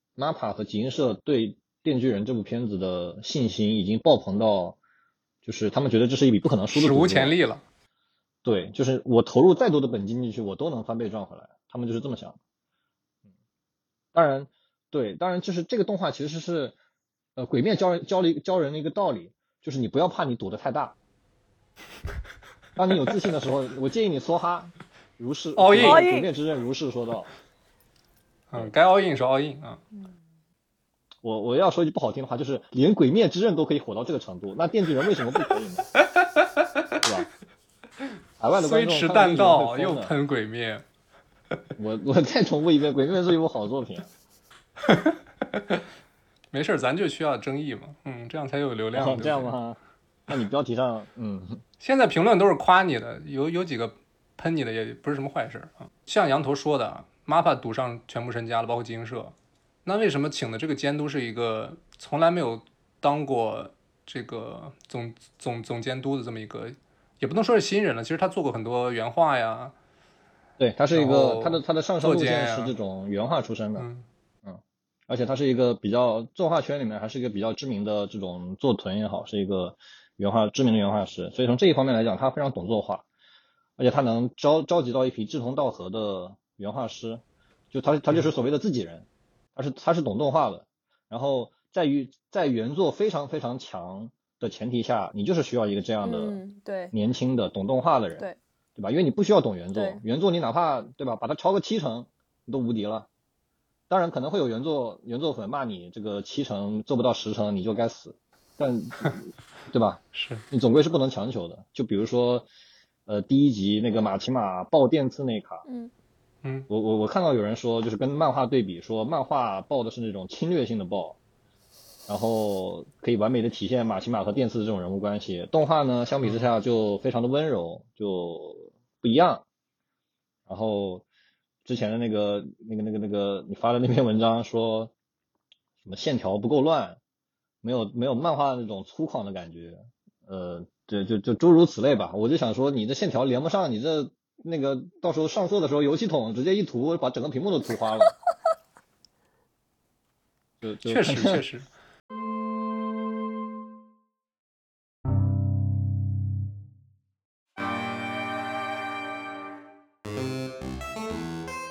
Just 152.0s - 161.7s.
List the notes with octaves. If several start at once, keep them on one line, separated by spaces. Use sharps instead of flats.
A3 C5
G2 C3
G2 A#2 D4 G4 D#5 G5
G#2
C3
C2
E5
A3
E2
C5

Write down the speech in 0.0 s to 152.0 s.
MAPA 和集英社对《电锯人》这部片子的信心已经爆棚到，就是他们觉得这是一笔不可能输的史无前例了。对，就是我投入再多的本金进去，我都能翻倍赚回来。他们就是这么想。嗯，当然，对，当然就是这个动画其实是，呃，鬼面教人教了教人的一个道理，就是你不要怕你赌的太大。当你有自信的时候，我建议你梭哈，如是。all in，。鬼面之刃如是说道。嗯，该 all in 是 all in 啊。嗯，我我要说一句不好听的话，就是连鬼面之刃都可以火到这个程度，那电锯人为什么不可以呢？是吧？海外的观众虽迟但到，又喷鬼面。我我再重复一遍，鬼灭是一部好作品。没事，咱就需要争议嘛，嗯，这样才有流量。这样吗？那你标题上，嗯，现在评论都是夸你的，有有几个喷你的也不是什么坏事啊。像羊头说的啊。MAPA 赌上全部身家了，包括集英社。那为什么请的这个监督是一个从来没有当过这个总总总监督的这么一个，也不能说是新人了。其实他做过很多原画呀。对他是一个，他的他的上升路线是这种原画出身的。嗯嗯，而且他是一个比较作画圈里面还是一个比较知名的这种作臀也好，是一个原画知名的原画师。所以从这一方面来讲，他非常懂作画，而且他能召召集到一批志同道合的。原画师，就他他就是所谓的自己人，他是他是懂动画的，然后在于在原作非常非常强的前提下，你就是需要一个这样的对年轻的懂动画的人，对对吧？因为你不需要懂原作，原作你哪怕对吧，把它超个七成，你都无敌了。当然可能会有原作原作粉骂你这个七成做不到十成你就该死，但对吧？是你总归是不能强求的。就比如说呃第一集那个马奇马爆电刺那卡，嗯。嗯，我我我看到有人说，就是跟漫画对比，说漫画爆的是那种侵略性的爆，然后可以完美的体现马奇马和电次的这种人物关系。动画呢，相比之下就非常的温柔，就不一样。然后之前的那个那个那个那个你发的那篇文章说，什么线条不够乱，没有没有漫画那种粗犷的感觉，呃，就就就诸如此类吧。我就想说，你的线条连不上，你这。那个到时候上色的时候，油漆桶直接一涂，把整个屏幕都涂花了。就确实 确实，